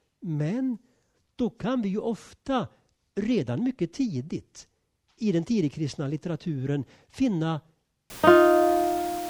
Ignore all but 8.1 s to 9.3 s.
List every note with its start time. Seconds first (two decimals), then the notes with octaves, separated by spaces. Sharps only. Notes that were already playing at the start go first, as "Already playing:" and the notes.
8.23 D#4 F4